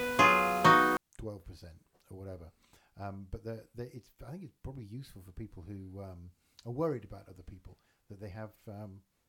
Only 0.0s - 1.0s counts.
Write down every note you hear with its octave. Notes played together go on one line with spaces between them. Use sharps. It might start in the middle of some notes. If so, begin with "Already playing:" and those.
Already playing: B3 B4
F#3 F4 G#4
B3 D#4 F#4